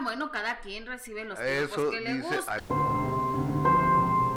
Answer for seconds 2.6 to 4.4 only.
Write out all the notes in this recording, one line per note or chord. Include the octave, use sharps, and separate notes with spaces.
D2 C5
E1
C3
C3
D2
D2
F3 C5
C3
E1